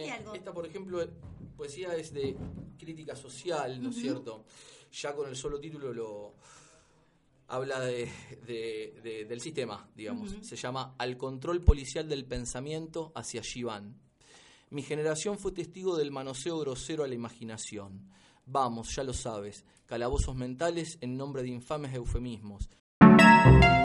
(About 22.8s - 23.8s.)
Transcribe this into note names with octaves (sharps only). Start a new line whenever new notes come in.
D3 F#3 A3
E5 A#5 G#6 E7
C2 F2 C3
F5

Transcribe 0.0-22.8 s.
léete algo. Esta, por ejemplo, poesía es de crítica social, ¿no es cierto? Ya con el solo título lo habla de, de- de- del sistema, digamos. Se llama Al control policial del pensamiento hacia allí van. Mi generación fue testigo del manoseo grosero a la imaginación. Vamos, ya lo sabes, calabozos mentales en nombre de infames eufemismos,